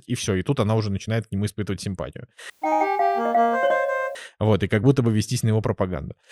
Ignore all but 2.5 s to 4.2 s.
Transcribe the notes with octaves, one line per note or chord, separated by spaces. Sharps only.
D#4 G5
G#5
G4 G5
G4 F5
A#3
D#5
A#3 F5
C5
C#5
C5 D#5
C5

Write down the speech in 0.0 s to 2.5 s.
и все, и тут она уже начинает к нему испытывать симпатию.